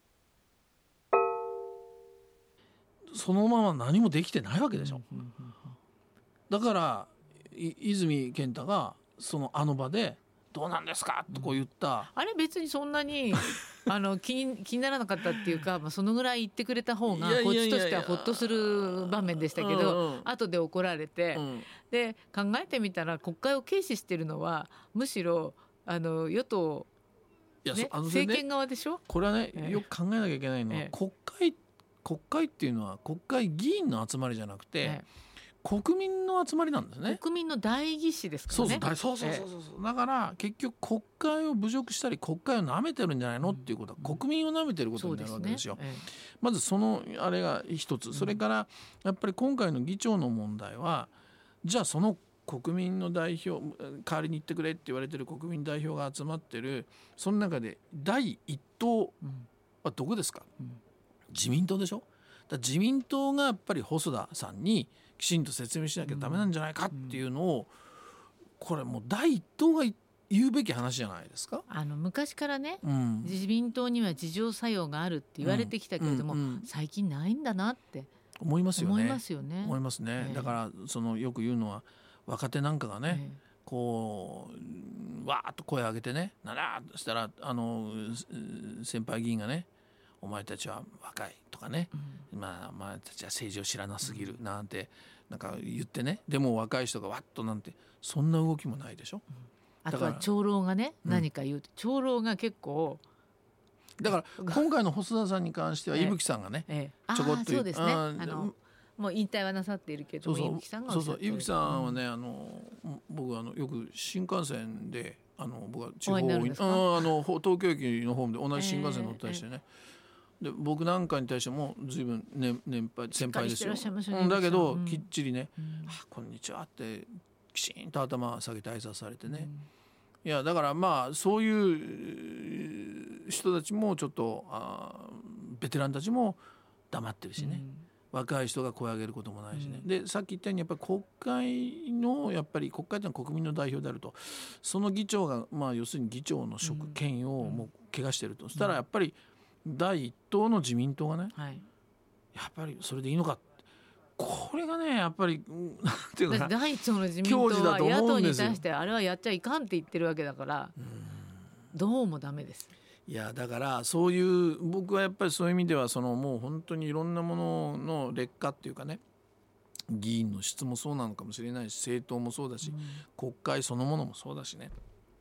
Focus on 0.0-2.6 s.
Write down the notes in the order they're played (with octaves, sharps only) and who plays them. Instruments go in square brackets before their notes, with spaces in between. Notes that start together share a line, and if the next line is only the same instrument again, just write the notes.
[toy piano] G4 A#4 F5 A5